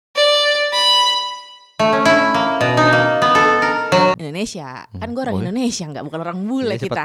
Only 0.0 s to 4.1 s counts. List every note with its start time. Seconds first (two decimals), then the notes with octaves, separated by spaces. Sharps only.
0.16 D5
0.73 B5
1.79 A3
1.93 C#4
2.05 E4
2.34 A#3
2.61 B2
2.77 D#4
2.93 A#3
3.22 B3
3.35 A4
3.62 A#4
3.92 F#3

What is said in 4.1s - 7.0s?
Indonesia. Kan Hmm, gue orang boleh. Indonesia nggak bukan orang bule Ya, kita.